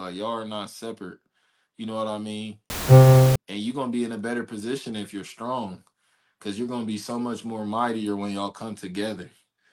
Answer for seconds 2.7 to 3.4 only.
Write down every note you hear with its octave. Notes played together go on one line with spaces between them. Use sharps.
C3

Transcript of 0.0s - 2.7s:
Like y'all are not separate. You know what I mean?